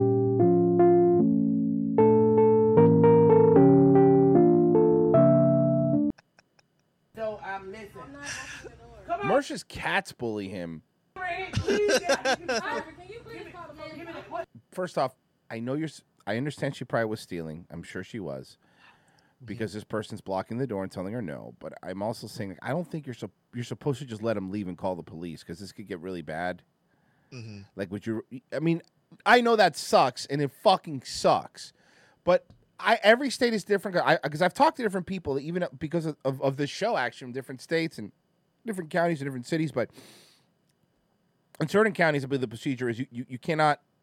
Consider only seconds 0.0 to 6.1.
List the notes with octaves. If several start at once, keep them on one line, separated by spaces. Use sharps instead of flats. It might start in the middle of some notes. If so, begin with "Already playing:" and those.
Already playing: A#2 G3 C#4 G4
A2 F3 C#4 F4
F4
E3 A3 C#4
A#2 A3 D4 A4
A4
A2 E3 A#3 C#4 A#4
A#4
A4
C#3 F3 C#4 G4
G4
E3 A#3 D4 F4
A4
C#3 F3 A#3 D4 E5
A3 D4